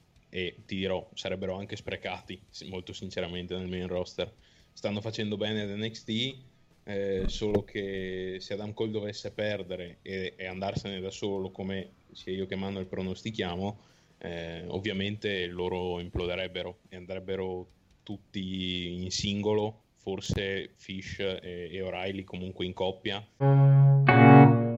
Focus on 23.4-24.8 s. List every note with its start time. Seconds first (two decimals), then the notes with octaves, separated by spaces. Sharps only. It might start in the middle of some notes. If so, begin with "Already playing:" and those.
Already playing: C#3
24.08 A#2 C#3 A#3 C#4 F#4